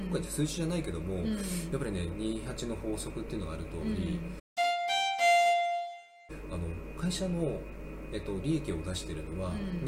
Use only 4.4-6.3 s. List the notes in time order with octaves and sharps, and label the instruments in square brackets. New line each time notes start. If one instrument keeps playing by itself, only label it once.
[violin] F5
G5
F5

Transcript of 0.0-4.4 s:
今回数字じゃないけども、うん。やっぱりね28の法則っていうのがある通り、